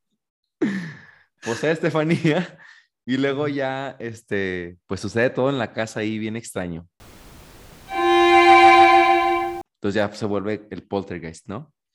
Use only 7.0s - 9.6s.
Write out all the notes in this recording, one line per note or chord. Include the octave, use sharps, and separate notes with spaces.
F4 G5